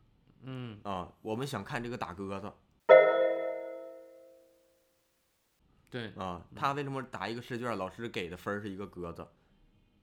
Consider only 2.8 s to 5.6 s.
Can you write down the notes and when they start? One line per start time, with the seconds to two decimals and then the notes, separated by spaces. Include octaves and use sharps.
2.89 E4 A#4 C5 D#5 E5 F#5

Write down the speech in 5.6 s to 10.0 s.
对。啊，他为什么答一个试卷，老师给的分是一个鸽子？